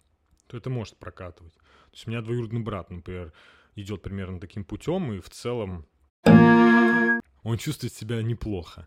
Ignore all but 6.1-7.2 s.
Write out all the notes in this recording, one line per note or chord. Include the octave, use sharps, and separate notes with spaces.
A1 A#3 F4 A#4 G#6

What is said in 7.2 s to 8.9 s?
он чувствует себя неплохо.